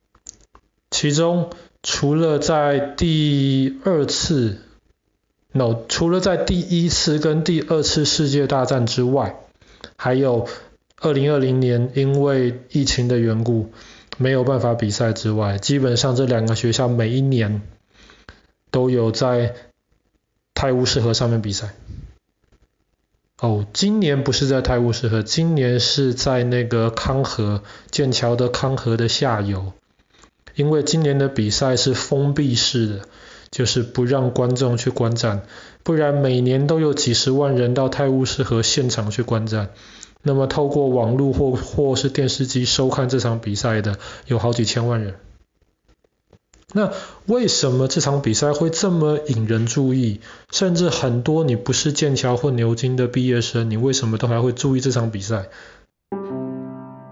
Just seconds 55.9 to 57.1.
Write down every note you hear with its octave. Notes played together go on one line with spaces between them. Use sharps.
G3
C3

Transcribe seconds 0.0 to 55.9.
其中除了在第二次 No，除了在第一次跟第二次世界大战之外，还有二零二零年因为疫情的缘故没有办法比赛之外，基本上这两个学校每一年都有在泰晤士河上面比赛。哦，今年不是在泰晤士河，今年是在那个康河，剑桥的康河的下游，因为今年的比赛是封闭式的。就是不让观众去观战，不然每年都有几十万人到泰晤士河现场去观战。那么透过网络或或是电视机收看这场比赛的有好几千万人。那为什么这场比赛会这么引人注意？甚至很多你不是剑桥或牛津的毕业生，你为什么都还会注意这场比赛？